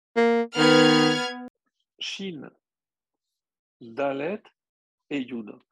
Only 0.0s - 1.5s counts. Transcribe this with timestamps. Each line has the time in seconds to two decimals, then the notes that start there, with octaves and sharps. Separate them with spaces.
0.16 A#3
0.57 D#3 B3 F6 G#6